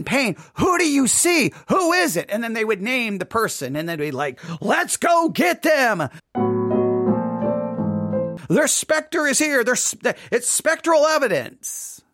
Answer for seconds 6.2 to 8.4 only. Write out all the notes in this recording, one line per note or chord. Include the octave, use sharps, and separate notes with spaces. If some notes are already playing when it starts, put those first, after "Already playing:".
A2 F#3 B3 F#5
A2 F#3 B3 D#5
A#2 F3 A3 C4
A#2 F3 A3 C4 D5
G#2 E3 A3 C4
E3 A3 C4 C5